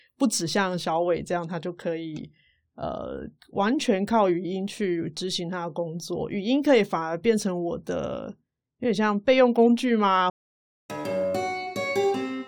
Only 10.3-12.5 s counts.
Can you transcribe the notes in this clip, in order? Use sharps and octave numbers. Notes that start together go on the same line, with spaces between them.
D2
F#2
F#4
C#5
G4
C4